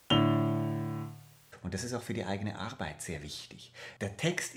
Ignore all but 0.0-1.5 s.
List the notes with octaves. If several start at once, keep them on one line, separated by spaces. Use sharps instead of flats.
A2 D3 F7 G7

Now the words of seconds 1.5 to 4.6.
Und das ist auch für die eigene Arbeit sehr wichtig. Der Text